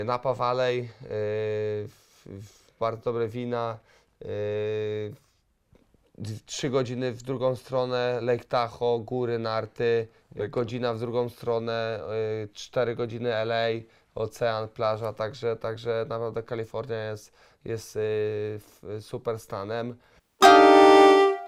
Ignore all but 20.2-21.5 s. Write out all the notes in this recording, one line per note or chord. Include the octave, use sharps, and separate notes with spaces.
D4 D#4 G4 A4 F5 G5 D#6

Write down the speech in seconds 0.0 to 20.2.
Napa Valley, yy, bardzo dobre wina. Yy, trzy godziny w drugą stronę, Lake Tahoe, góry, narty, godzina w drugą stronę, yy, cztery godziny LA, ocean, plaża, także, także naprawdę Kalifornia jest, jest w- super stanem.